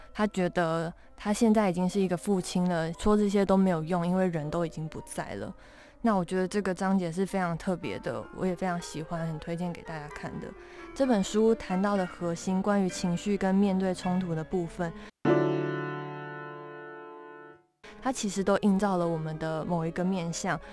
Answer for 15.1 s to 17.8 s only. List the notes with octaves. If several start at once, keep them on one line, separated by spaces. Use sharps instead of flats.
D3 F3 F#3 E4 F4 D5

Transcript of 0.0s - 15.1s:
他觉得他现在已经是一个父亲了，说这些都没有用，因为人都已经不在了。那我觉得这个章节是非常特别的，我也非常喜欢，很推荐给大家看的。这本书谈到的核心，关于情绪跟面对冲突的部分，